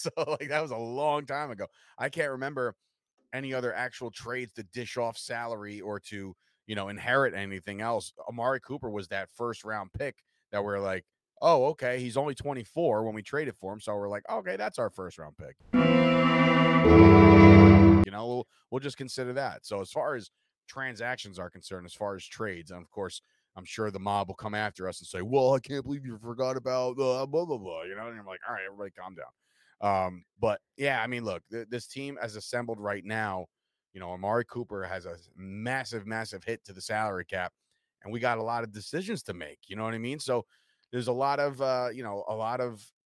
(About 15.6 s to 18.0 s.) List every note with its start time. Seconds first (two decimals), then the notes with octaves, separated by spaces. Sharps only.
15.74 E3 B3 C4
16.85 E2 G2 E4 A4